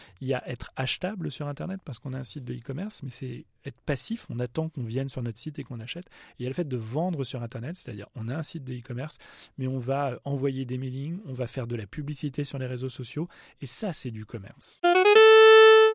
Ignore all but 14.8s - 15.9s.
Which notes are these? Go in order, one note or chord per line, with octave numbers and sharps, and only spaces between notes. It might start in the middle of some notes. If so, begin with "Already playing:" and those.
F4
F#4
G#4
A4